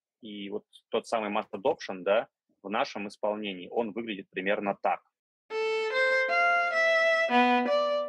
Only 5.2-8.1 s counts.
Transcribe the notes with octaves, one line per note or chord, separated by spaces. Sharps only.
A4
C5
F5
E5
B3
D5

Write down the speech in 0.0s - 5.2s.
И вот тот самый Mass Adoption, да, в нашем исполнении, он выглядит примерно так.